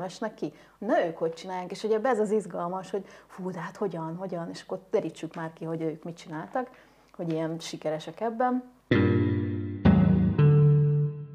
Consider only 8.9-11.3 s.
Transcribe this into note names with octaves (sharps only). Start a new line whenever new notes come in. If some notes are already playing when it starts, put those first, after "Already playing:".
G2 A#2
D#2 G#2 F#3 G#3
D3